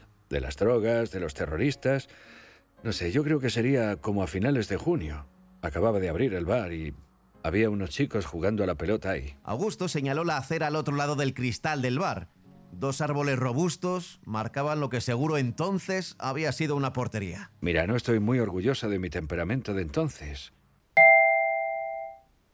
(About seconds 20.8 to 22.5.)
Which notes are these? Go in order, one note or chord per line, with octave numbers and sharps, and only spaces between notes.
E5 G5 C7